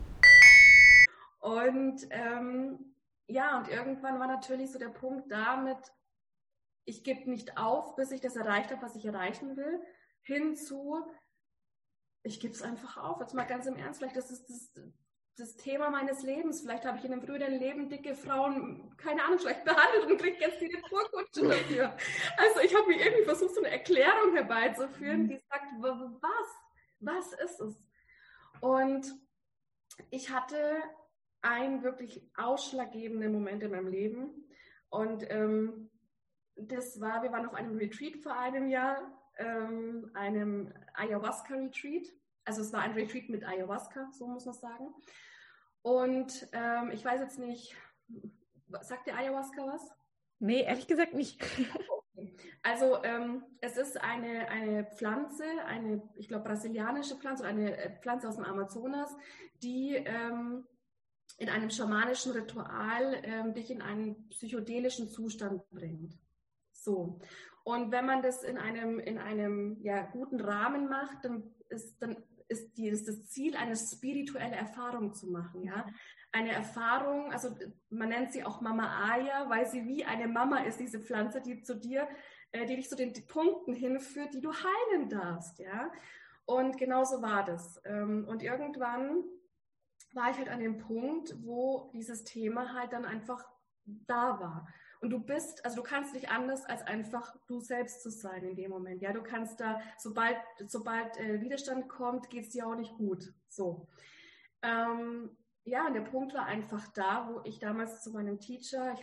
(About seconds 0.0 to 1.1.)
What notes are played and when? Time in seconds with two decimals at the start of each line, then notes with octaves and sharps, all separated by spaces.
0.23 B6
0.42 C#7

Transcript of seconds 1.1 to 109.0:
Und ähm, ja, und irgendwann war natürlich so der Punkt damit, ich gebe nicht auf, bis ich das erreicht habe, was ich erreichen will, hinzu, ich gebe es einfach auf. Jetzt mal ganz im Ernst, vielleicht das ist das, das Thema meines Lebens. Vielleicht habe ich in einem früheren Leben dicke Frauen, keine Ahnung, schlecht behandelt und kriege jetzt die Retourkutsche dafür. Also ich habe mir irgendwie versucht, so eine Erklärung herbeizuführen, mhm. die sagt, was? Was ist es? Und ich hatte einen wirklich ausschlaggebenden Moment in meinem Leben. Und ähm, das war, wir waren auf einem Retreat vor einem Jahr ähm, einem Ayahuasca-Retreat. Also es war ein Retreat mit Ayahuasca, so muss man sagen. Und ähm, ich weiß jetzt nicht, sagt der Ayahuasca was? Nee, ehrlich gesagt nicht. Also ähm, es ist eine, eine Pflanze, eine, ich glaube, brasilianische Pflanze, eine äh, Pflanze aus dem Amazonas, die ähm, in einem schamanischen Ritual ähm, dich in einen psychedelischen Zustand bringt. So. Und wenn man das in einem, in einem ja, guten Rahmen macht, dann ist, dann ist, die, ist das Ziel, eine spirituelle Erfahrung zu machen. Ja? Eine Erfahrung, also man nennt sie auch Mama Aya, weil sie wie eine Mama ist, diese Pflanze, die zu dir, äh, die dich zu den Punkten hinführt, die du heilen darfst. Ja? Und genauso war das. Ähm, und irgendwann war ich halt an dem Punkt, wo dieses Thema halt dann einfach da war. Und du bist, also du kannst nicht anders, als einfach du selbst zu sein in dem Moment. Ja, du kannst da, sobald, sobald äh, Widerstand kommt, geht es dir auch nicht gut. So. Ähm, ja, und der Punkt war einfach da, wo ich damals zu meinem Teacher, ich